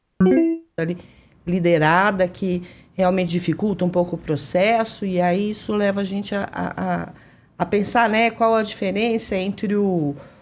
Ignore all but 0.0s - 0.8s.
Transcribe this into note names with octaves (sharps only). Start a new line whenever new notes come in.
F#3
F#4
C4
E4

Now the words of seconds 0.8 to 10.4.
ali liderada, que realmente dificulta um pouco o processo, e aí isso leva a gente a, a, a pensar né, qual a diferença entre o,